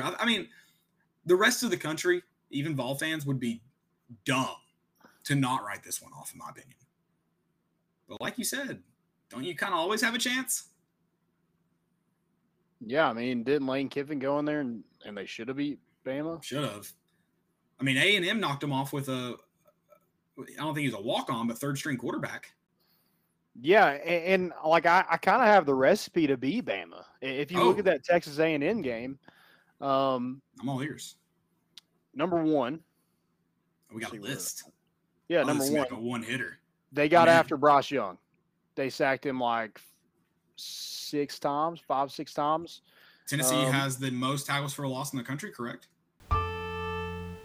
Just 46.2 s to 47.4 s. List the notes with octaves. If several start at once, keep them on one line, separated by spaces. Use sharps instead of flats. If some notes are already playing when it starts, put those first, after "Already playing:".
F2 A4 D6